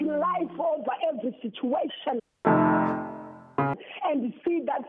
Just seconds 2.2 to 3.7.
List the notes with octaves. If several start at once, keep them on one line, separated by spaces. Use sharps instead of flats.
F1 F2 C3 D#3 A3
C#3